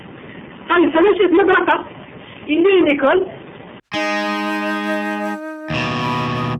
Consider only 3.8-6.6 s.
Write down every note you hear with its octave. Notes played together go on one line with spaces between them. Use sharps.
G#3 D#4
D#2 B2
B5
D#6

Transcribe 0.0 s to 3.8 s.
هاي سلاشيت مدرسه اني اون ايكول